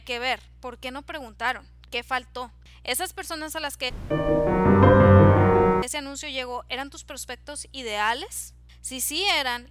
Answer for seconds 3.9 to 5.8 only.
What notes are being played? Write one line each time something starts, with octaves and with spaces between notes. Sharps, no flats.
D#3 D5
D#3
F#3
G2
G2 C5
G2
D#3
F#3
F#3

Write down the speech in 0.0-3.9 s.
que ver por qué no preguntaron, qué faltó, ¿Esas personas a las que